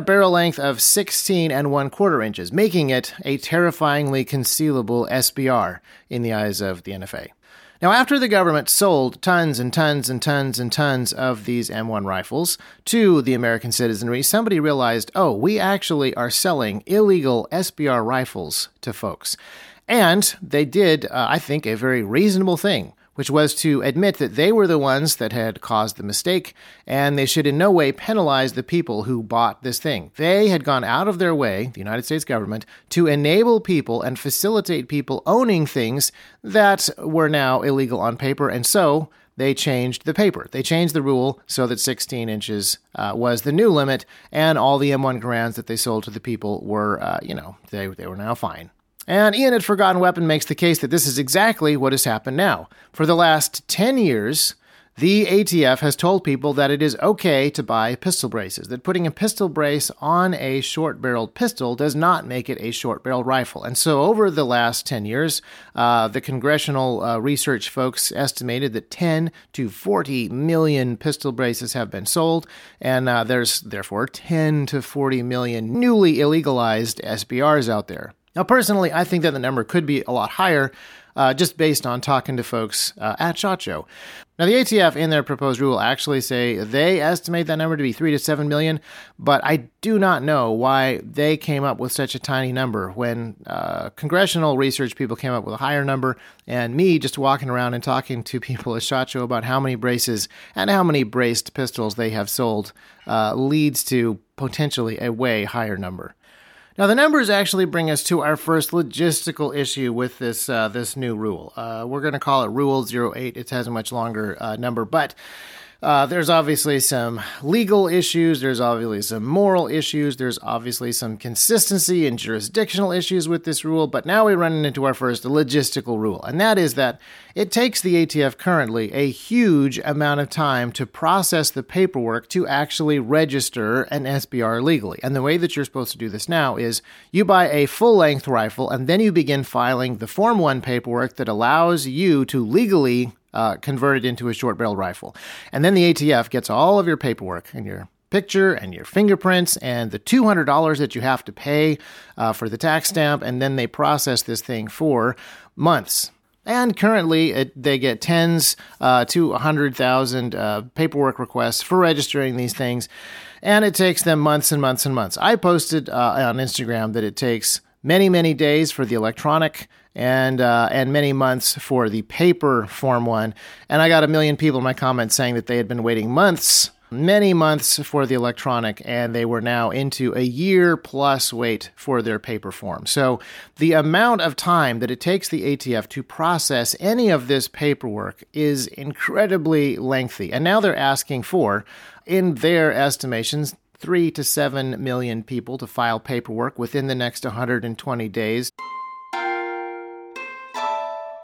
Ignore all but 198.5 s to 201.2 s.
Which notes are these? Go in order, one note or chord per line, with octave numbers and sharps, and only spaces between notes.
C6
F4 A#4 F5 G5
C5
D5 E5 A5 B5